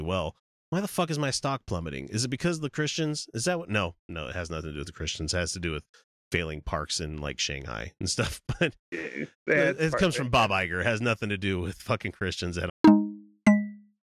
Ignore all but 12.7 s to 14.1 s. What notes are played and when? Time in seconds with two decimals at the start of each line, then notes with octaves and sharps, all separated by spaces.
12.84 G#3 D#4
13.47 G#3 B6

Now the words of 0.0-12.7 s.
well. Why the fuck is my stock plummeting? Is it because of the Christians? Is that what? No, no, it has nothing to do with the Christians. It has to do with failing parks in like Shanghai and stuff. But Yeah, it, it comes from Bob Iger. It has nothing to do with fucking Christians at